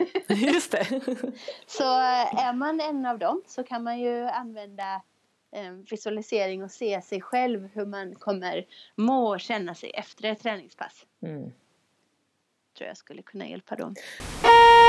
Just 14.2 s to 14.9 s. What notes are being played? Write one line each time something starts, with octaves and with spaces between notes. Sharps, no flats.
A#4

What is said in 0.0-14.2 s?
Just det. så eh, är man en av dem så kan man ju använda eh, visualisering och se sig själv hur man kommer må och känna sig efter ett träningspass. Mm tror jag skulle kunna hjälpa dem.